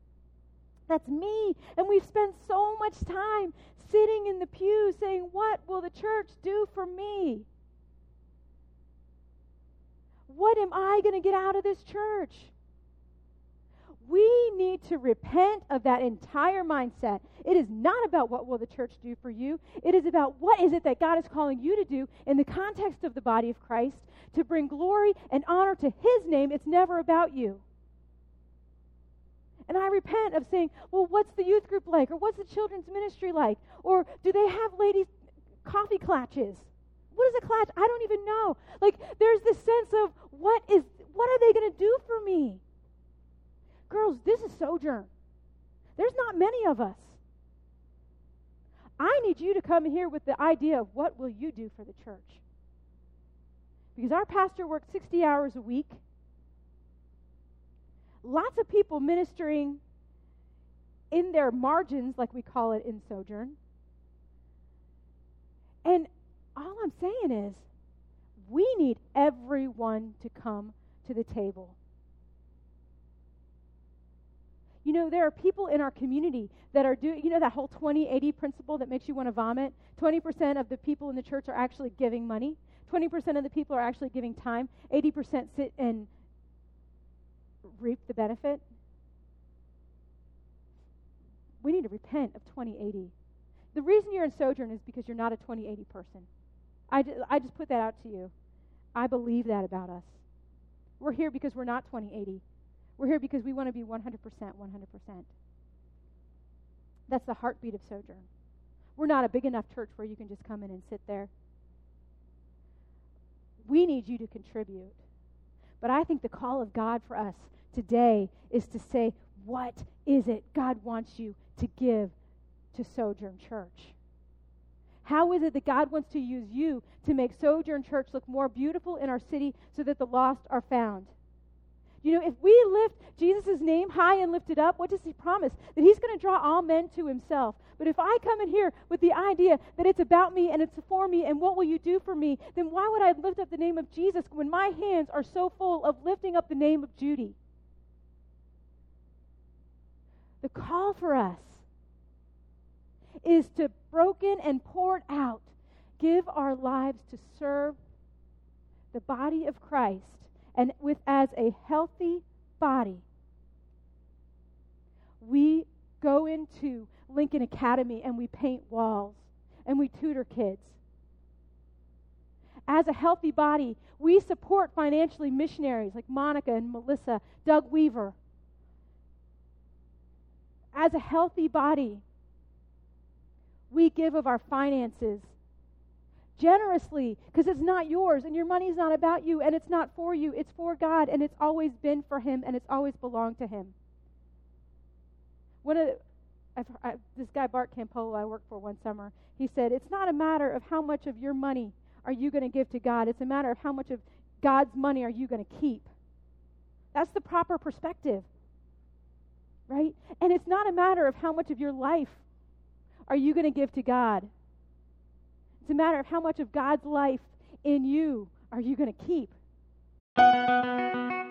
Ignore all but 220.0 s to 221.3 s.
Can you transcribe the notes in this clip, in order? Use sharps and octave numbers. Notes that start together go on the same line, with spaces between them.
B3 F#5
B3
B3
B3
F#4
B3
F#4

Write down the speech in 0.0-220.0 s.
That's me. And we've spent so much time sitting in the pew saying, What will the church do for me? What am I going to get out of this church? We need to repent of that entire mindset. It is not about what will the church do for you. It is about what is it that God is calling you to do in the context of the body of Christ to bring glory and honor to his name. It's never about you. And I repent of saying, well, what's the youth group like? Or what's the children's ministry like? Or do they have ladies' coffee clutches? What is a clutch? I don't even know. Like, there's this sense of what is, what are they going to do for me? Girls, this is sojourn. There's not many of us. I need you to come here with the idea of what will you do for the church? Because our pastor works 60 hours a week. Lots of people ministering in their margins, like we call it in Sojourn. And all I'm saying is, we need everyone to come to the table. You know, there are people in our community that are doing, you know, that whole 20 80 principle that makes you want to vomit? 20% of the people in the church are actually giving money, 20% of the people are actually giving time, 80% sit and reap the benefit. We need to repent of 2080. The reason you're in sojourn is because you're not a 2080 person. I just, I just put that out to you. I believe that about us. We're here because we're not 2080. We're here because we want to be 100%, 100%. That's the heartbeat of Sojourn. We're not a big enough church where you can just come in and sit there. We need you to contribute. But I think the call of God for us today is to say, what is it God wants you to give to Sojourn Church? How is it that God wants to use you to make Sojourn Church look more beautiful in our city so that the lost are found? You know, if we lift Jesus' name high and lift it up, what does he promise? That he's going to draw all men to himself. But if I come in here with the idea that it's about me and it's for me and what will you do for me, then why would I lift up the name of Jesus when my hands are so full of lifting up the name of Judy? The call for us is to broken and poured out give our lives to serve the body of Christ and with as a healthy body, we go into Lincoln Academy and we paint walls and we tutor kids. As a healthy body, we support financially missionaries like Monica and Melissa, Doug Weaver. As a healthy body, we give of our finances generously because it's not yours and your money's not about you and it's not for you. It's for God and it's always been for Him and it's always belonged to Him. One of I've, I, this guy Bart Campolo I worked for one summer, he said, "It's not a matter of how much of your money are you going to give to God. It's a matter of how much of God's money are you going to keep? That's the proper perspective. Right? And it's not a matter of how much of your life are you going to give to God. It's a matter of how much of God's life in you are you going to keep.